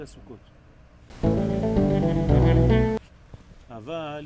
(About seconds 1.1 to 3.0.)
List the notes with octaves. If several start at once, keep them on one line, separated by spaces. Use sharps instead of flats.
A1 A2 E3
G3
G3
A3
G1 G2 D3 G3
G3
E3
E3
B1 B2 D3
E3
E3
A3